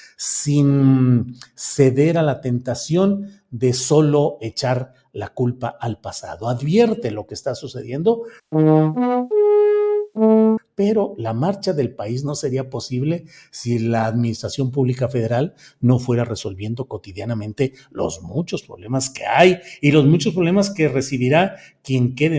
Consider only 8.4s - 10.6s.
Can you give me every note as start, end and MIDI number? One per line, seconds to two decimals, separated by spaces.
8.52 8.86 51
8.95 9.18 59
9.31 9.98 68
10.17 10.53 57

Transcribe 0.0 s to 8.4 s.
sin ceder a la tentación de solo echar la culpa al pasado. Advierte lo que está sucediendo,